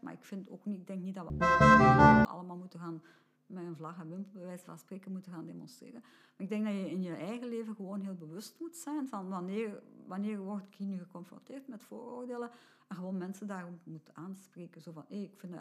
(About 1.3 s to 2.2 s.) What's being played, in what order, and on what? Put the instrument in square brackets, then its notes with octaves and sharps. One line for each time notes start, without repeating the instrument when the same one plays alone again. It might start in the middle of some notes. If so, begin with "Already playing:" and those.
Already playing: [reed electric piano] D2
[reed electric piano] F3 [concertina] C5 E5
[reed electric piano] D2 [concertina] C5 E5
[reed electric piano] C3 [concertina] G4
[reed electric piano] D2 [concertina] D4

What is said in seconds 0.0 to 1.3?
maar ik, vind ook niet, ik denk niet dat we